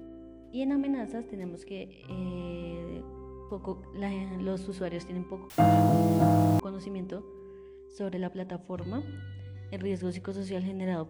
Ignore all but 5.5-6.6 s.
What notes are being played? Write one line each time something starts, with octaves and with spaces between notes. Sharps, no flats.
G#2 E3 F5
G#2 E3
G#2 E3 F5